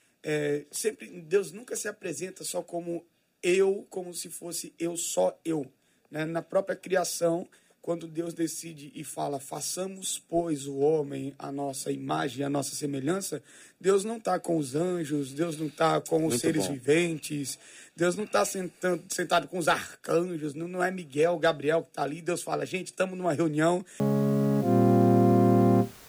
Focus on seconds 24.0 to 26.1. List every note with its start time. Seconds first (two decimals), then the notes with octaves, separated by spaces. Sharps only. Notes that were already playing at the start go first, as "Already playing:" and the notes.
Already playing: C#3 G#3 C#4
24.60 A#2 G3 C4 F4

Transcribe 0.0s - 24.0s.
é, sempre, Deus nunca se apresenta só como eu, como se fosse eu só eu. Né? Na própria criação, quando Deus decide e fala, façamos, pois, o homem a nossa imagem, a nossa semelhança, Deus não está com os anjos, Deus não está com os Muito seres bom. viventes, Deus não está sentado, sentado com os arcanjos, não, não é Miguel, Gabriel que está ali, Deus fala, gente, estamos numa reunião,